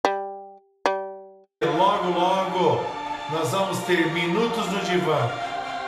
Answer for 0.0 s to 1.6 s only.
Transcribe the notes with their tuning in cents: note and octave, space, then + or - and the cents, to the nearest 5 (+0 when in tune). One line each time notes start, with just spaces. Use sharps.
G3 +5
G3 -25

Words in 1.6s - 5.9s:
logo, logo nós vamos ter minutos no divã